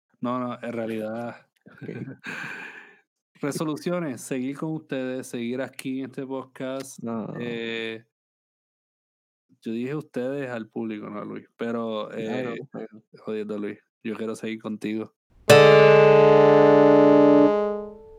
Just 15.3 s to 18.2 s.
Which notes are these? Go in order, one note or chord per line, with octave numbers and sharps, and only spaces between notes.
D3 G#3